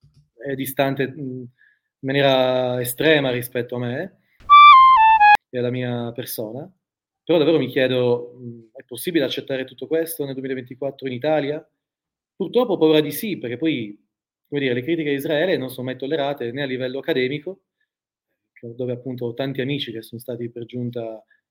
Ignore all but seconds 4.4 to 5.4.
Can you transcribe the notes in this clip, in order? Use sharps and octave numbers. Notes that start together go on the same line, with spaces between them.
D6
C6
A5
G#5